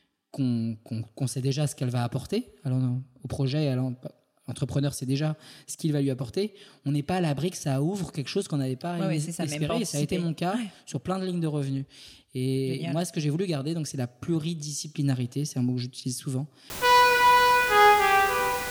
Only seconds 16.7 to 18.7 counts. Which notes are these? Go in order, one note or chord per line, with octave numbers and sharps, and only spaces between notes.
B4
B4
G#4
G4
B4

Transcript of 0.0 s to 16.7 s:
qu'on sait déjà ce qu'elle va apporter alors, au projet, alors, Entrepreneur, c'est déjà ce qu'il va lui apporter. On n'est pas à l'abri que ça ouvre quelque chose qu'on n'avait pas espéré. ça a été mon cas sur plein de lignes de revenus. Et moi, ce que j'ai voulu garder, donc, c'est la pluridisciplinarité. C'est un mot que j'utilise souvent.